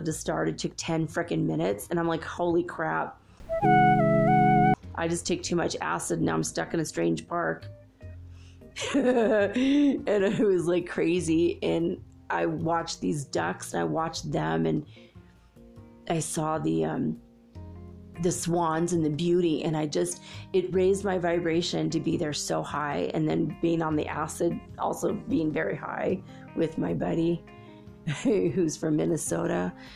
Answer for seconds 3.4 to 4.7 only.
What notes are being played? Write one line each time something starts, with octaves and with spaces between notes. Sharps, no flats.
E5
C#3 E3 G#3 F#5 G#5
F#5
E5
F#5